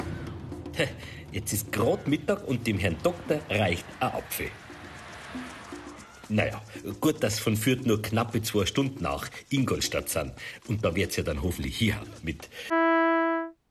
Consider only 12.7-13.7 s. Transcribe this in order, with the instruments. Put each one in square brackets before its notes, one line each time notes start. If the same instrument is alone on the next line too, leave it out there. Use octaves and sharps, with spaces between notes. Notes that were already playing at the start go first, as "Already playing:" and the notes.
Already playing: [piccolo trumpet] E4